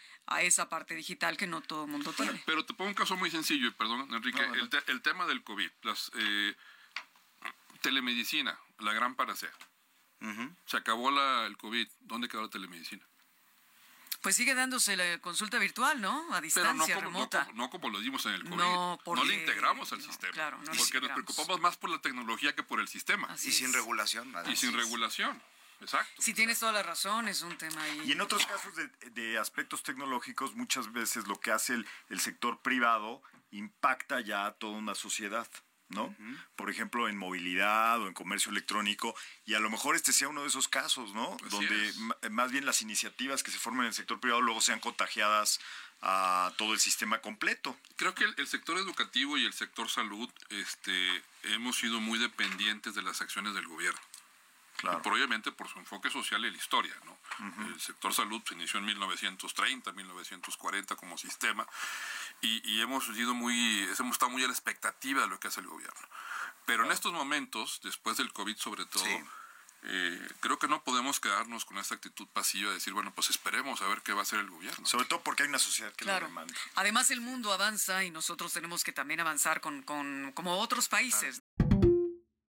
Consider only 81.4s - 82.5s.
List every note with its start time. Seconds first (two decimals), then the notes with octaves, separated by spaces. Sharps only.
81.60 E3
81.71 G3
81.82 F4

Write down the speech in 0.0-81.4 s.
a esa parte digital que no todo el mundo tiene. Pero te pongo un caso muy sencillo, y perdón, Enrique. No. El, te- el tema del COVID, las eh, telemedicina, la gran panacea. Se acabó la, el COVID. ¿Dónde quedó la telemedicina? Pues sigue dándose la consulta virtual, ¿no? A Pero no distancia, como, no, remota. como, no como lo dimos en el COVID. No, porque- le integramos al no, sistema. claro, no porque nos preocupamos más por la tecnología que por el sistema. Así Y sin regulación. y además. sin regulación. Exacto. Si tienes toda la razón, es un tema ahí. Y en otros casos de, de aspectos tecnológicos, muchas veces lo que hace el, el sector privado impacta ya a toda una sociedad, ¿no? Por ejemplo, en movilidad o en comercio electrónico, y a lo mejor este sea uno de esos casos, ¿no? Así Donde es. ma- más bien las iniciativas que se forman en el sector privado luego sean contagiadas a todo el sistema completo. Creo que el, el sector educativo y el sector salud este, hemos sido muy dependientes de las acciones del gobierno. Claro. Por, obviamente por su enfoque social y la historia. ¿no? El sector salud se inició en 1930, 1940 como sistema y, y hemos sido muy, hemos estado muy a la expectativa de lo que hace el gobierno. Pero en estos momentos, después del COVID sobre todo, Sí. eh, creo que no podemos quedarnos con esta actitud pasiva de decir, bueno, pues esperemos a ver qué va a hacer el gobierno. Sobre todo porque hay una sociedad que Claro. lo demanda. Además, el mundo avanza y nosotros tenemos que también avanzar con, con como otros países,